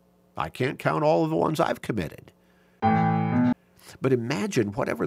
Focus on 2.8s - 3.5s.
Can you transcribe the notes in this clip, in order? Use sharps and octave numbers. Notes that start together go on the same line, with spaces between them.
A2 E3 G5
B2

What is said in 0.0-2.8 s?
I can't count all of the ones I've committed.